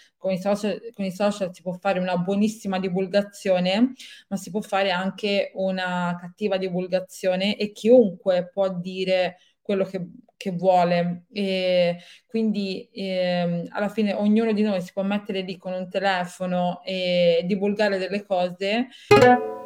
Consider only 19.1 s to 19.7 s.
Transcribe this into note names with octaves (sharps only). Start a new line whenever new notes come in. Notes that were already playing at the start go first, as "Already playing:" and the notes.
G#4
C#4
B3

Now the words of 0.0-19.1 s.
con i, social, con i social si può fare una buonissima divulgazione, ma si può fare anche una cattiva divulgazione e chiunque può dire quello che, che vuole. E quindi eh, alla fine ognuno di noi si può mettere lì con un telefono e divulgare delle cose